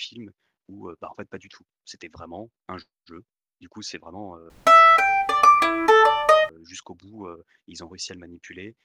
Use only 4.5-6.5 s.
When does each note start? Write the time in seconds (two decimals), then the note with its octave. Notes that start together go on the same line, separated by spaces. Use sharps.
4.67 E5
4.98 G5
5.29 D5
5.43 D6
5.62 E4
5.88 A4
6.05 D5
6.29 D#5